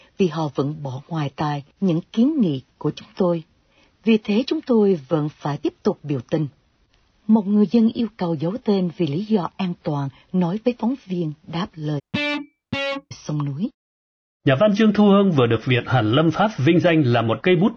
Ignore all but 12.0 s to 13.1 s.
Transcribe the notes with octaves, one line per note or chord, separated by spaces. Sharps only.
D4
C#4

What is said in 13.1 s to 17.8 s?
sông núi. Nhà văn Trương Thu Hương vừa được Viện Hàn Lâm Pháp vinh danh là một cây bút